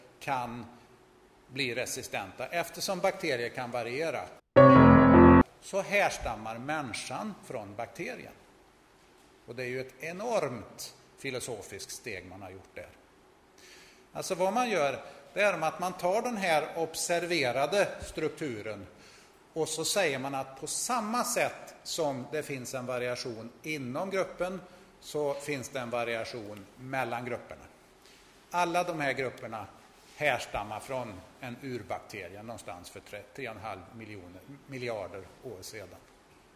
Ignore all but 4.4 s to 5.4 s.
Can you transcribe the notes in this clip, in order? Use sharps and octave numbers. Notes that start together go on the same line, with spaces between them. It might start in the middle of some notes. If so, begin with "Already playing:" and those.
C3 C#5
F1
F1
F2